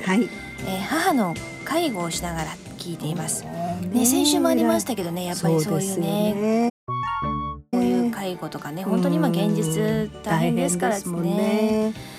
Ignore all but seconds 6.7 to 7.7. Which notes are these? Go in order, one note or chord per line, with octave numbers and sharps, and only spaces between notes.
B2 C#6
E1 A5 A#5 F6
C#2 D3 A3 D4